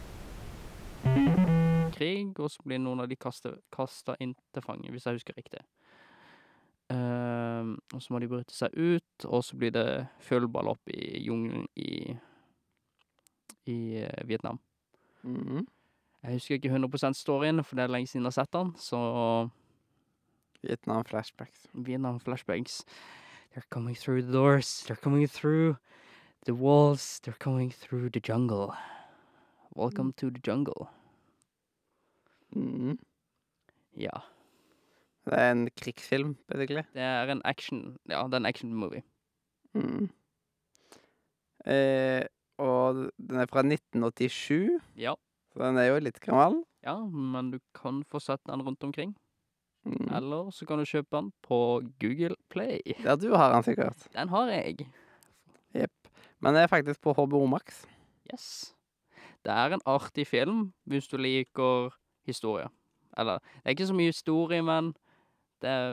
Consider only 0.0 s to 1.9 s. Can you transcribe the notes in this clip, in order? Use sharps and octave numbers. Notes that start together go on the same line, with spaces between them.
C3
C#4
E3
F#3
E3